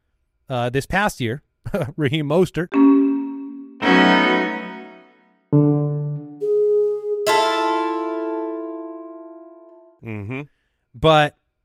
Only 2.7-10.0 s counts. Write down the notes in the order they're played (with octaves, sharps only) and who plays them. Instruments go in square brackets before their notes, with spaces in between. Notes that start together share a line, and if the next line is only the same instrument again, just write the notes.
[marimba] A#3 C#4 G4
[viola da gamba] F#3 C#4 [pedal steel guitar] A3 D#4 [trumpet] B3
[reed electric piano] D3
[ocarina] G#4
[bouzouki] E4 F4 A4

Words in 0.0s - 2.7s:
uh, this past year, Raheem Mostert.